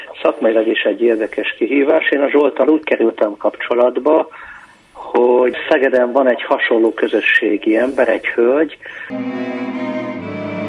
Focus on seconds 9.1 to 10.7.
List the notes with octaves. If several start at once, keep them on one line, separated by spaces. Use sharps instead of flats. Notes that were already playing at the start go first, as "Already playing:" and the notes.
Already playing: B2 G#3 C4
E4 F#4
D#4 F4
G#2 D#3 F#3 A3 D4 E4